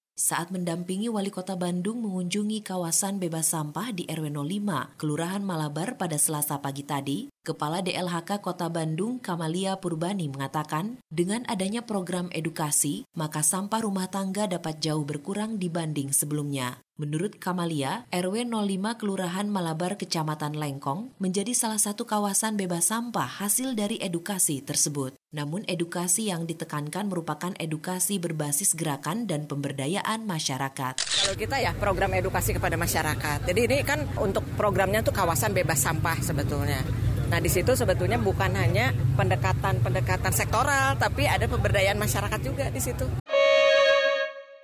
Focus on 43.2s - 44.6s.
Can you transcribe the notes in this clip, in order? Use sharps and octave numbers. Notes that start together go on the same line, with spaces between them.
C#5 D#5